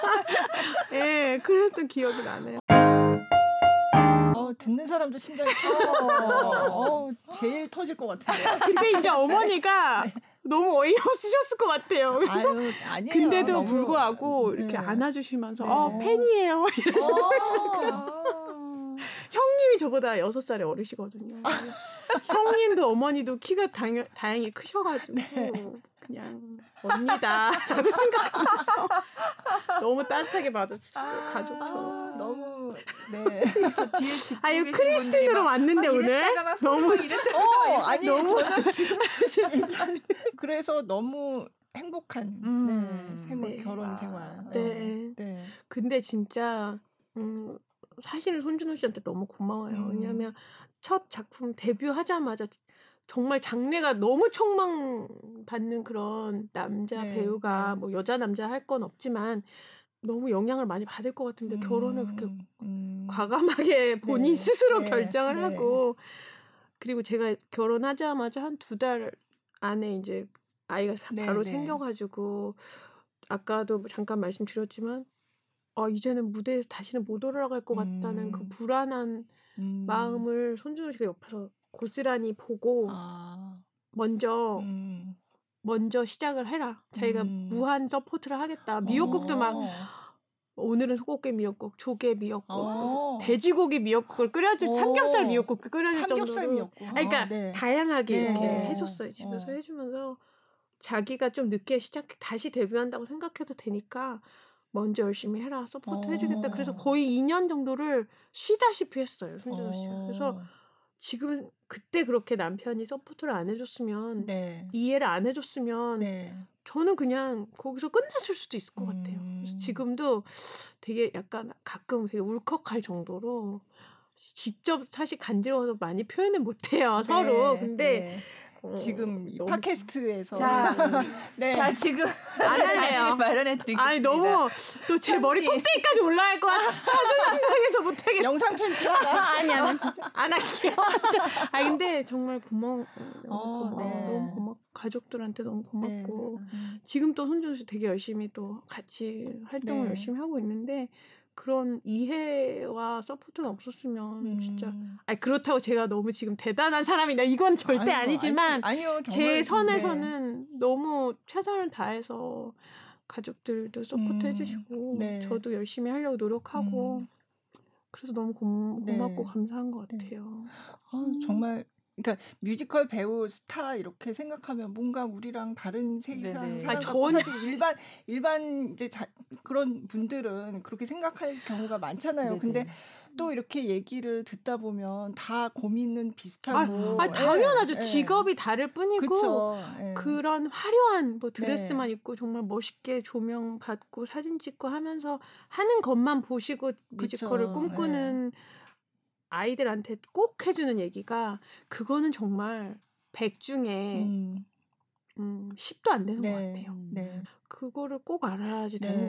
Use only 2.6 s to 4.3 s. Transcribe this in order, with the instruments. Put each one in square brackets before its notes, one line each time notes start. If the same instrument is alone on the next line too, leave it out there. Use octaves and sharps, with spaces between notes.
[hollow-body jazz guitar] G#2 D#3 G#3 C4 D#4 [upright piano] F5
[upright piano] F5
F5
[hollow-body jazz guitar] D#2 D#3 G#3 D4 [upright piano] G5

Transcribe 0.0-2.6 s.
예, 네, 그랬던 기억이 나네요.